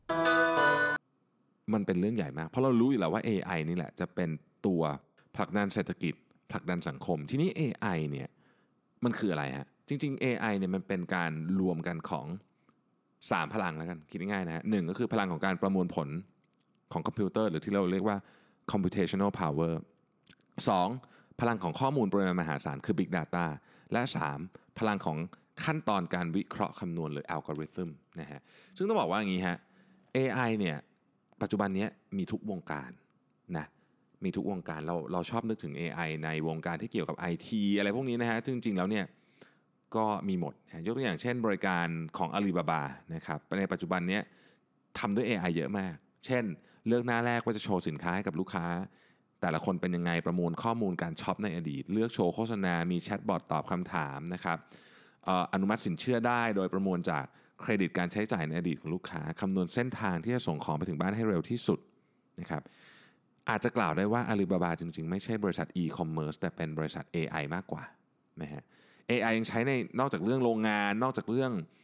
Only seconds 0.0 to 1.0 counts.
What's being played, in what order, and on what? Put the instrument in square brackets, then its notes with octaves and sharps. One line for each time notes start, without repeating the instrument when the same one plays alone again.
[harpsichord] E3 E4
[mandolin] B3
[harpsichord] D3 D4 [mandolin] B4